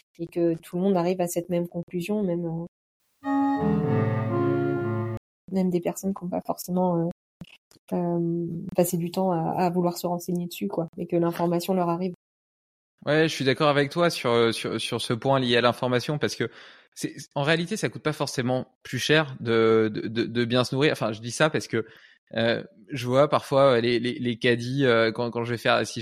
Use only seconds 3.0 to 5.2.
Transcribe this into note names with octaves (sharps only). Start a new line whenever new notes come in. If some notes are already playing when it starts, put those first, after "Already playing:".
C#4 D#5
E2 D3 G#3
A2 C3
C#3 F4
A2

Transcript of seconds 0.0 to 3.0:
et que tout le monde arrive à cette même conclusion, même euh,